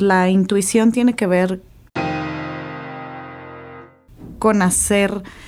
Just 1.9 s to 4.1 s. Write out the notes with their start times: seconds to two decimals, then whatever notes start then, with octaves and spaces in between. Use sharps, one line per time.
1.95 F1 F2 D#3 G5 D#7